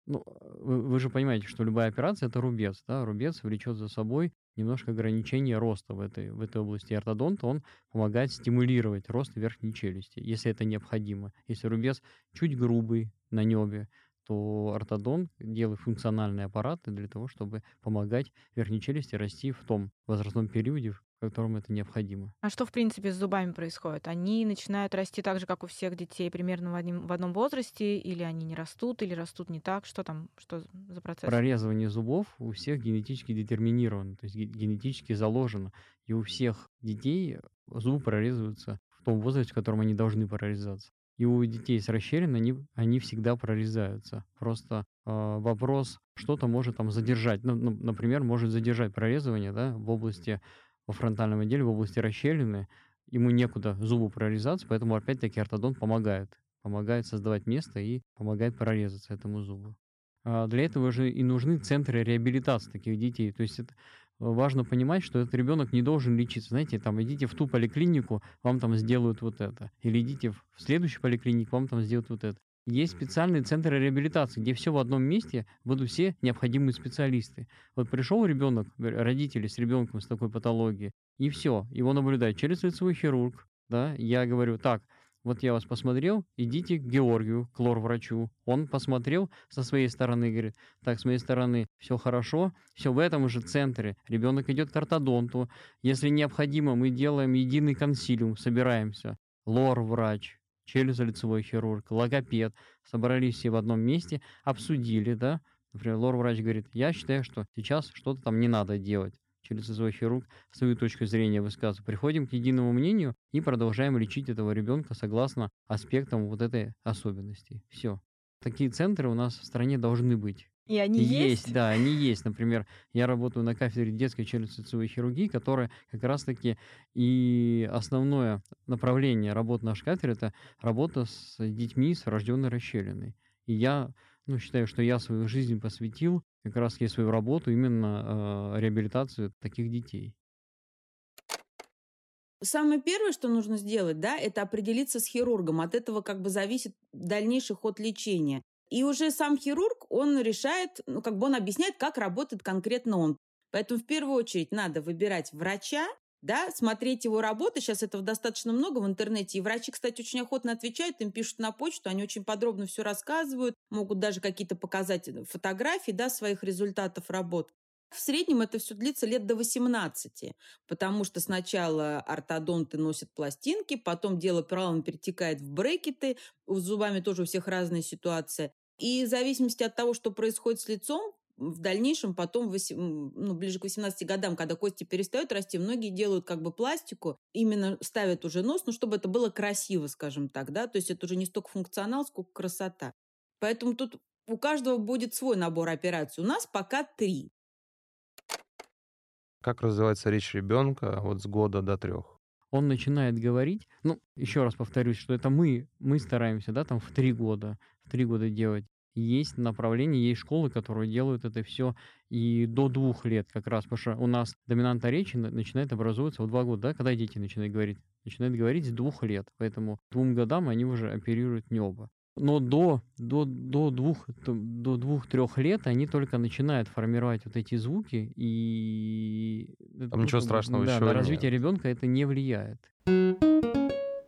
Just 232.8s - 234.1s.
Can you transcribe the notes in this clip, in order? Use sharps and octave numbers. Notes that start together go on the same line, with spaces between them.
F#3
D#4
A#3
C#4
C#5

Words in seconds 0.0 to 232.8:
Ну, вы, вы же понимаете, что любая операция это рубец, да, рубец влечет за собой немножко ограничение роста в этой, в этой области. И ортодонт, он помогает стимулировать рост верхней челюсти, если это необходимо. Если рубец чуть грубый на небе, то ортодонт делает функциональные аппараты для того, чтобы помогать верхней челюсти расти в том возрастном периоде, которым это необходимо. А что, в принципе, с зубами происходит? Они начинают расти так же, как у всех детей, примерно в, одним, в одном возрасте, или они не растут, или растут не так? Что там, что за процесс? Прорезывание зубов у всех генетически детерминировано, то есть генетически заложено. И у всех детей зубы прорезываются в том возрасте, в котором они должны прорезаться. И у детей с расщелиной они, они всегда прорезаются. Просто э, вопрос, что-то может там задержать. Ну, ну, например, может задержать прорезывание да, в области во фронтальном отделе, в области расщелины, ему некуда зубу прорезаться, поэтому опять-таки ортодонт помогает. Помогает создавать место и помогает прорезаться этому зубу. А для этого же и нужны центры реабилитации таких детей. То есть это важно понимать, что этот ребенок не должен лечиться. Знаете, там идите в ту поликлинику, вам там сделают вот это. Или идите в следующую поликлинику, вам там сделают вот это. Есть специальные центры реабилитации, где все в одном месте будут все необходимые специалисты. Вот пришел ребенок, родители с ребенком с такой патологией, и все, его наблюдает через лицевой хирург, да, я говорю, так, вот я вас посмотрел, идите к Георгию, к лор-врачу. Он посмотрел со своей стороны, говорит, так, с моей стороны все хорошо, все в этом же центре. Ребенок идет к ортодонту. Если необходимо, мы делаем единый консилиум, собираемся. Лор-врач, челюзо-лицевой хирург, логопед, собрались все в одном месте, обсудили, да, например, лор-врач говорит, я считаю, что сейчас что-то там не надо делать. челюстно-лицевой хирург свою точку зрения высказывает. Приходим к единому мнению и продолжаем лечить этого ребенка согласно аспектам вот этой особенности. Все. Такие центры у нас в стране должны быть. И они есть? есть? да, они есть. Например, я работаю на кафедре детской челюстно-лицевой хирургии, которая как раз-таки и основное направление работы нашей кафедры– это работа с детьми с врожденной расщелиной. И я ну, считаю, что я свою жизнь посвятил как раз таки свою работу именно э, реабилитацию таких детей. Самое первое, что нужно сделать, да, это определиться с хирургом. От этого как бы зависит дальнейший ход лечения. И уже сам хирург, он решает, ну, как бы он объясняет, как работает конкретно он. Поэтому в первую очередь надо выбирать врача, да, смотреть его работы. Сейчас этого достаточно много в интернете. И врачи, кстати, очень охотно отвечают, им пишут на почту, они очень подробно все рассказывают, могут даже какие-то показать фотографии, да, своих результатов работ. В среднем это все длится лет до 18, потому что сначала ортодонты носят пластинки, потом дело правилом перетекает в брекеты, с зубами тоже у всех разная ситуация. И в зависимости от того, что происходит с лицом, в дальнейшем потом, ну, ближе к 18 годам, когда кости перестают расти, многие делают как бы пластику, именно ставят уже нос, ну, чтобы это было красиво, скажем так, да, то есть это уже не столько функционал, сколько красота. Поэтому тут у каждого будет свой набор операций. У нас пока три. Как развивается речь ребенка вот с года до трех? Он начинает говорить, ну, еще раз повторюсь, что это мы, мы стараемся, да, там в три года, в три года делать. Есть направления, есть школы, которые делают это все и до двух лет как раз, потому что у нас доминанта речи начинает образовываться в два года, да, когда дети начинают говорить. Начинают говорить с двух лет, поэтому двум годам они уже оперируют небо но до, до, до двух, до двух-трех лет они только начинают формировать вот эти звуки, и... Там ничего страшного да, еще на развитие ребенка это не влияет.